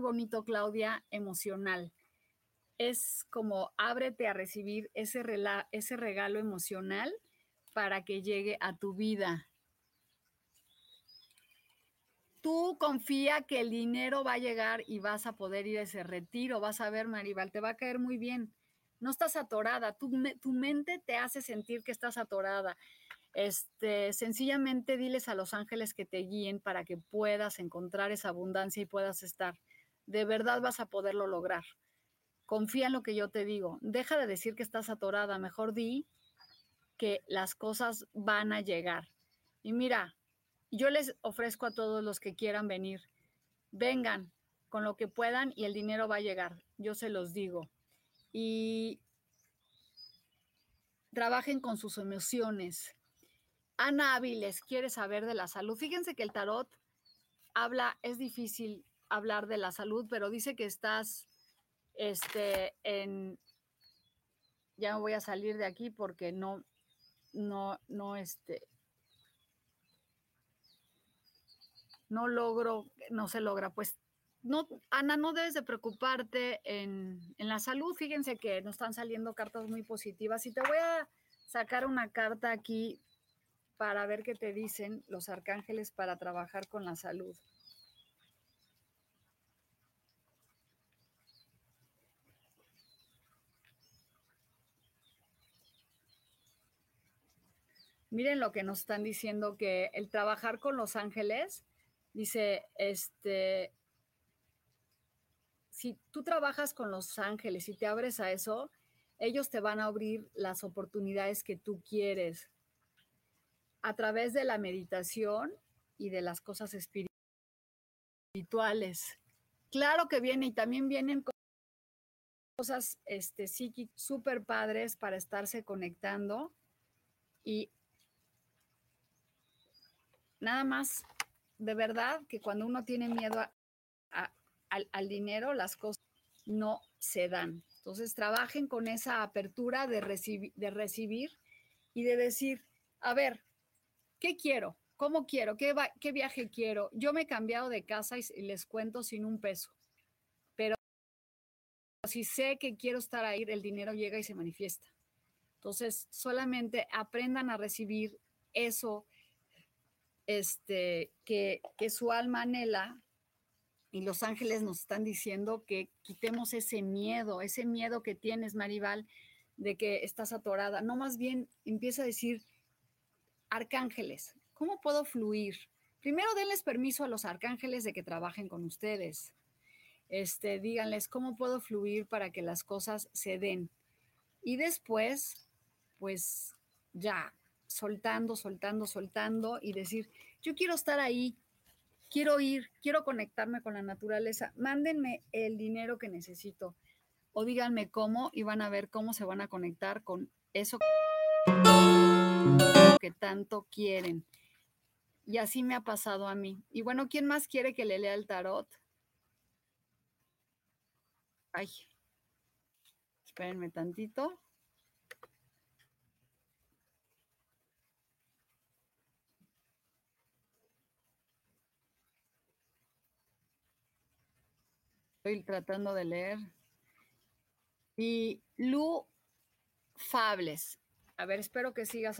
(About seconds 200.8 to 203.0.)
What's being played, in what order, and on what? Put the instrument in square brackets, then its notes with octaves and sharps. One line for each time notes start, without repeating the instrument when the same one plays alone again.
[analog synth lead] D#5
[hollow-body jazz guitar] F#3 [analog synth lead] C5
[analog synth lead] F4 [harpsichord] A4 C#5
[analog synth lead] C#3
[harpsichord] C#5 [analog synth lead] F#5
[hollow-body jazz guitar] F3 G3 C#4 [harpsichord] D4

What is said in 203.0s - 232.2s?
que tanto quieren. Y así me ha pasado a mí. Y bueno, ¿quién más quiere que le lea el tarot? Ay, espérenme tantito. Estoy tratando de leer. Y Lu Fables. A ver, espero que sigas